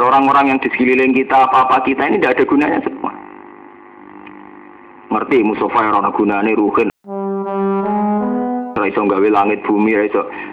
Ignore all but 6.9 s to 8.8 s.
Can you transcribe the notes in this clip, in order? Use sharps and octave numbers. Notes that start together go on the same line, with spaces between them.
G3
G3
G#3
B3